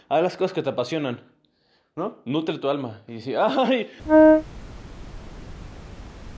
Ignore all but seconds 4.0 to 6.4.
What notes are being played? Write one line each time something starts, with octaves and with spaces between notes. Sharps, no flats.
D#4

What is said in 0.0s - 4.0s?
haz las cosas que te apasionan. ¿no? Nutre tu alma. Y dice, ay,